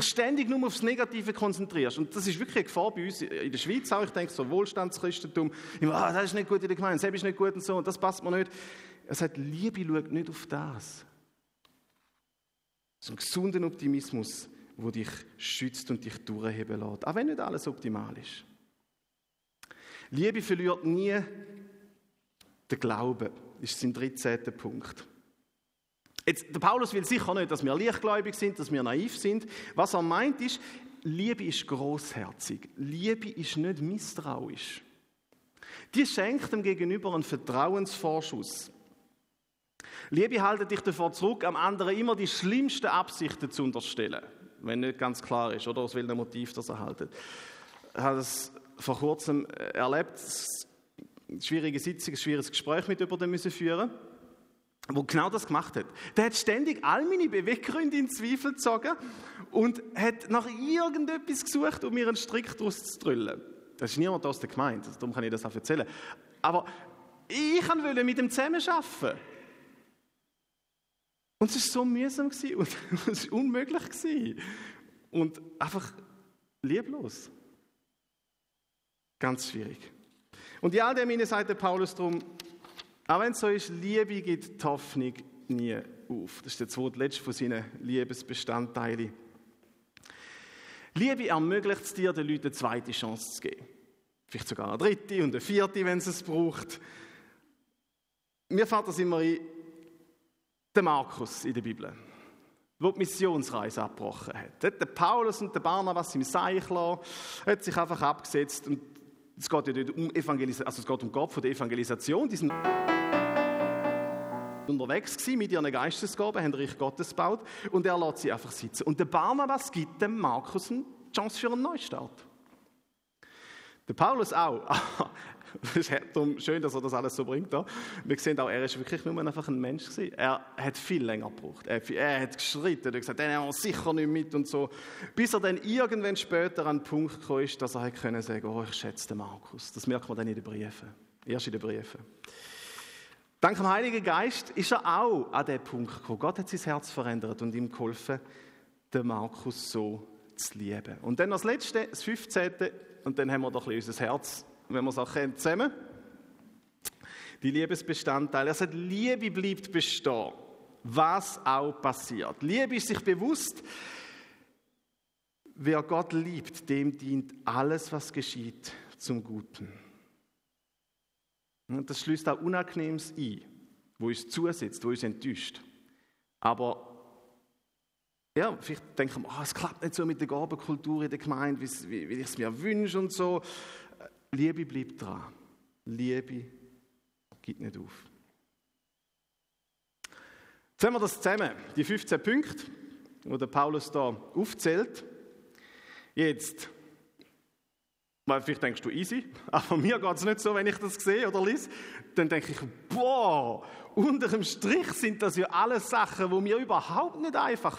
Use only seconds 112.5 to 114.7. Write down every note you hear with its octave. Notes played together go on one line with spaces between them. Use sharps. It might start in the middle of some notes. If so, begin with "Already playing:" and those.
Already playing: E2 E3
E2 F#4
E3 E4
B1 D4
B2 D4
B1 D4
B2 D4
B1
B2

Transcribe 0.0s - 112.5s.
ständig nur aufs Negative konzentrierst. Und das ist wirklich eine Gefahr bei uns in der Schweiz auch. Ich denke, so Wohlstandschristentum, ah, das ist nicht gut in der Gemeinde, das ist nicht gut und so, und das passt mir nicht. Er sagt, Liebe schaut nicht auf das. So ein gesunder Optimismus, wo dich schützt und dich durchheben lässt. Auch wenn nicht alles optimal ist. Liebe verliert nie den Glauben, ist sein 13. Punkt. Jetzt, der Paulus will sicher nicht, dass wir lichtgläubig sind, dass wir naiv sind. Was er meint ist, Liebe ist großherzig. Liebe ist nicht misstrauisch. Die schenkt dem Gegenüber einen Vertrauensvorschuss. Liebe haltet dich davor zurück, am anderen immer die schlimmsten Absichten zu unterstellen, wenn nicht ganz klar ist, oder aus welchem Motiv das er haltet. Ich habe es vor kurzem erlebt, eine schwierige Sitzung, ein schwieriges Gespräch mit jemandem müssen führen wo genau das gemacht hat. Der hat ständig all meine Beweggründe in Zweifel gezogen und hat nach irgendetwas gesucht, um mir einen Strick daraus zu drüllen. Das ist niemand aus der Gemeinde, darum kann ich das auch erzählen. Aber ich wollte mit ihm zusammenarbeiten. Und es war so mühsam und es war unmöglich. Und einfach lieblos. Ganz schwierig. Und in all dem sagt Paulus darum, auch wenn es so ist, Liebe gibt die Hoffnung nie auf. Das ist der zweitletzte von seinen Liebesbestandteilen. Liebe ermöglicht es dir, den Leuten eine zweite Chance zu geben. Vielleicht sogar eine dritte und eine vierte, wenn es es braucht. Mir fällt das immer ein, der Markus in der Bibel, der die Missionsreise abgebrochen hat. Der Paulus und der Barnabas im Seich hat sich einfach abgesetzt und es geht ja nicht um Evangelisation, also es geht um Gott von der Evangelisation. Die sind